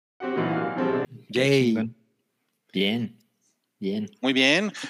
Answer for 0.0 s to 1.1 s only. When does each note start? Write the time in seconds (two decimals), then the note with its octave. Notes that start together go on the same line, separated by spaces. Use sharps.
0.20 C4 F#4 G4 F#5
0.35 A#2 E3 F#3 A#3 D#4
0.51 F5
0.76 B2 F3 G3 G#3 C4
0.89 C3 D4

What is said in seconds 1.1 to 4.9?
Yay. chingón. Bien. Bien. Muy bien.